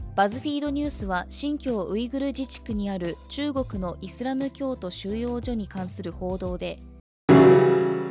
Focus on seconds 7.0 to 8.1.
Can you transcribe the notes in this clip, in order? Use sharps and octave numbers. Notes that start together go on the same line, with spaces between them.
C#3 E3 F#3 G3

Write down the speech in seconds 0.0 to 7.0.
バズフィードニュースは新疆ウイグル自治区にある中国のイスラム教徒収容所に関する報道で、